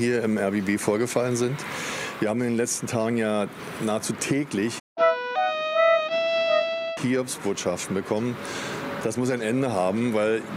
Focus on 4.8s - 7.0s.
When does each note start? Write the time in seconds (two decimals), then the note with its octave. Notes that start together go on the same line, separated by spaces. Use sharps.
4.98 B4 E5
5.35 D#5 F#5
5.73 E5
6.10 E5
6.48 D#5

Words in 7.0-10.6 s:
Hiobsbotschaften bekommen. Das muss ein Ende haben, weil